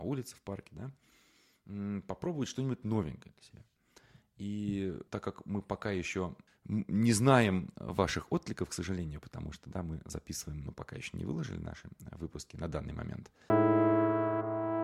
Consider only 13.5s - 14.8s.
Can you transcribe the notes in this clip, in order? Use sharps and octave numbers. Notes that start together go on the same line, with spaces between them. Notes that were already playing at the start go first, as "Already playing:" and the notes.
Already playing: A2 G#3 D#4 E4
E4